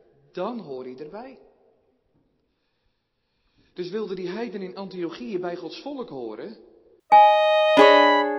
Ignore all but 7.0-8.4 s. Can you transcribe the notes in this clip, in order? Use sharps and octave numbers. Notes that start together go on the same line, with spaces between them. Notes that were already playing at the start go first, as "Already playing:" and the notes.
D#5 G#5
D4 G#4 C#5 B5